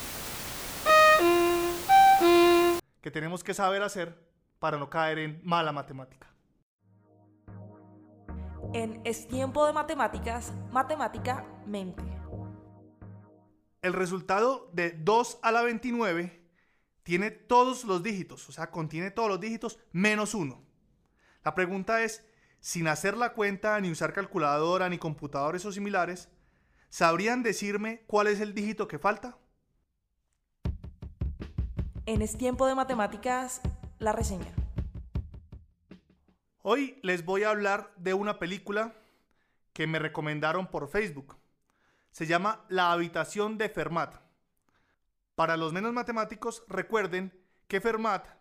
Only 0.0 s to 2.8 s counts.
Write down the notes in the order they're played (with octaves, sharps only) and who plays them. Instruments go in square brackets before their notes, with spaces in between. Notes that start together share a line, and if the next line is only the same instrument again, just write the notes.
[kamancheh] D#5
F4
G5
F4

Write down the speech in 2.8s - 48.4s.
que tenemos que saber hacer para no caer en mala matemática. En Es tiempo de matemáticas, matemática mente. El resultado de 2 a la 29 tiene todos los dígitos, o sea, contiene todos los dígitos menos 1. La pregunta es, sin hacer la cuenta, ni usar calculadora, ni computadores o similares, ¿sabrían decirme cuál es el dígito que falta? En Es tiempo de matemáticas, la reseña. Hoy les voy a hablar de una película que me recomendaron por Facebook. Se llama La habitación de Fermat. Para los menos matemáticos, recuerden que Fermat,